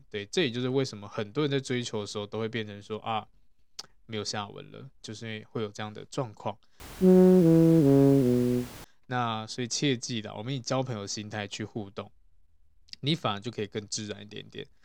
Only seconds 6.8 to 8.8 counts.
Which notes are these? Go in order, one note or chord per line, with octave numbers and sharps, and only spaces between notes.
F#3
E3
C#3
B2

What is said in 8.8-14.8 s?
那所以切记的，我们以交朋友的心态去互动，你反而就可以更自然一点点。